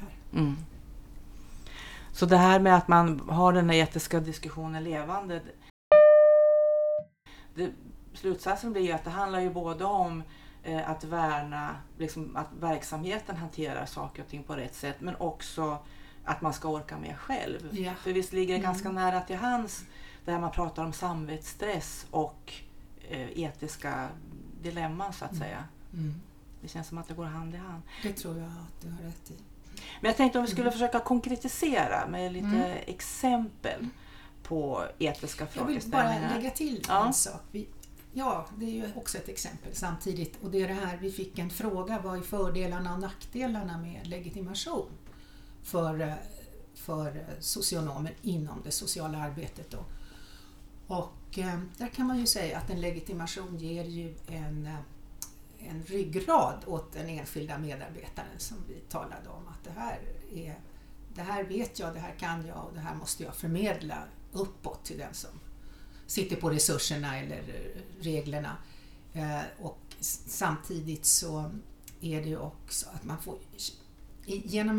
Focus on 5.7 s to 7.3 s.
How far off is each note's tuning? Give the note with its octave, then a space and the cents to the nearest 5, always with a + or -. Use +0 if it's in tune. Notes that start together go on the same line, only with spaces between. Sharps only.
D5 +45